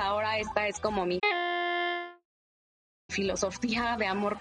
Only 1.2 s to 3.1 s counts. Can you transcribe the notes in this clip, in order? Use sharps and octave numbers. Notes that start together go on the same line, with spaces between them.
G#4
F4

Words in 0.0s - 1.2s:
ahora esta es como mi